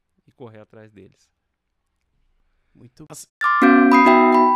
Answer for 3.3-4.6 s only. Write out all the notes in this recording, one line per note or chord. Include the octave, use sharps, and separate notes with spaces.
C6 D6 F6 A6
B3 C#4 F#4 F5 G6 D7
B5 D#6 C7
B3 D#4 F#4 E5 G5
G5 B5